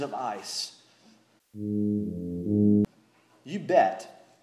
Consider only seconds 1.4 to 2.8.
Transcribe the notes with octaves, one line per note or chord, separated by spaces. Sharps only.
G#2
F2
G#2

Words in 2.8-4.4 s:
you bet